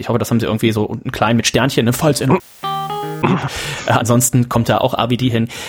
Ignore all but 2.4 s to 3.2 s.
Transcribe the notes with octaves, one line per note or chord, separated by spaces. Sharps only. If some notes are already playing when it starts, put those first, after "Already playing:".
D#2 G4
G#4
D#3